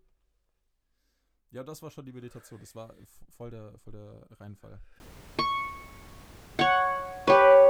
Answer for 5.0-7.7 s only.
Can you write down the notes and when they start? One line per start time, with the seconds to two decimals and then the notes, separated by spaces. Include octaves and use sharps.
5.39 C#6
6.59 C#5 F#5
7.27 G4 B4 C#5